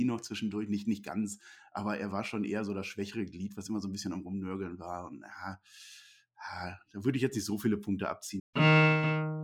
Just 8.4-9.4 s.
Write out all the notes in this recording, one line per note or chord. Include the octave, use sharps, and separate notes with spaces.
D#3